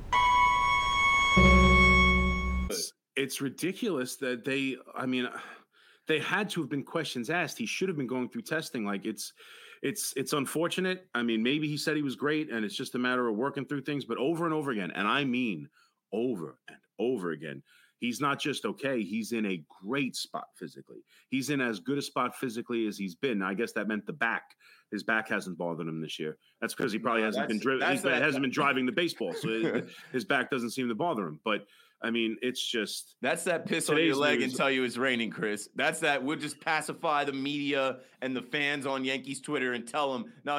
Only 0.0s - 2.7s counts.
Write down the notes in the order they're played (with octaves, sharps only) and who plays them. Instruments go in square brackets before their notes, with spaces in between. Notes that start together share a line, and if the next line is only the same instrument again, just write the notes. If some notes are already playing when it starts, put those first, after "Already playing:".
[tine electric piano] B5 [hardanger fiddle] C#6
[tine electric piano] C2 F#3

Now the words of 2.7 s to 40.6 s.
it's it's ridiculous that they i mean they had to have been questions asked he should have been going through testing like it's it's it's unfortunate i mean maybe he said he was great and it's just a matter of working through things but over and over again and i mean over and over again. He's not just okay he's in a great spot physically. He's in as good a spot physically as he's been. I guess that meant the back his back hasn't bothered him this year. That's because he probably No, hasn't been driven that's he that- hasn't been driving the baseball so his, his back doesn't seem to bother him. But i mean it's just That's that piss on your leg news- and tell you it's raining, Chris. That's that. We'll just pacify the media and the fans on Yankees Twitter and tell them, no,